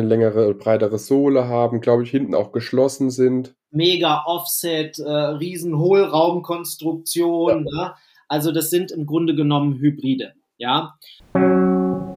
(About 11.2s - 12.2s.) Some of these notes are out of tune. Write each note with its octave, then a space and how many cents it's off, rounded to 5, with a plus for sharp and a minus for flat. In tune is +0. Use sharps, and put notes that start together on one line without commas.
F#3 +10 C#4 -20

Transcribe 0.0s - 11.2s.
eine längere, breitere Sohle haben, glaube ich, hinten auch geschlossen sind mega Offset, äh, riesen Hohlraumkonstruktion. Ja. Ne? Also das sind im Grunde genommen Hybride, ja.